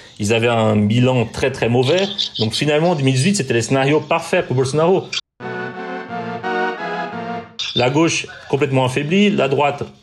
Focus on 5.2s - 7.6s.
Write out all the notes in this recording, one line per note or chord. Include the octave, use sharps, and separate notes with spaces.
B2 F#3 A3
F#3 A3 C4
A#2 F3 A3
F#3 A#3 D#4 F#4 A#4
F3 G#3 B3 E4 G#4
A2 F3 A#3